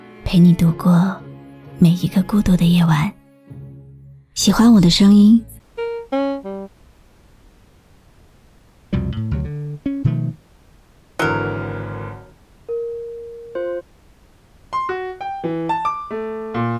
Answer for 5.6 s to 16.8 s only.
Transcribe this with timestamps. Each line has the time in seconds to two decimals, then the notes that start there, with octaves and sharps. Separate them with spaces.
5.78 A#4
6.12 C#4
6.44 G3
8.93 C2 F2 B2 G3
9.17 A2
9.31 D2 C3 F#3
9.45 D3
9.86 C#4
10.04 B2 D#3 F3 A3
11.19 G#1 D3 E3 F#3 A#4
12.69 A#4
13.55 F4 C5
14.73 C6
14.89 F#4
15.21 G5
15.44 E3
15.69 A5
15.85 D6
16.11 A3
16.54 A#2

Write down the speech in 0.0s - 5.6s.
陪你度过每一个孤独的夜晚。喜欢我的声音，